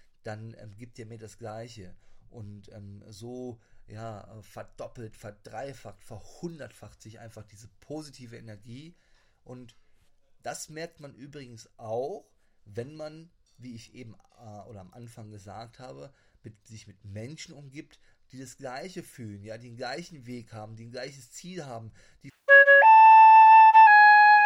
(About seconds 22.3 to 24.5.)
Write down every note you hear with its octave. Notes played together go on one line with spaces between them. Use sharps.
C#5
C#5
A5
A5
G#5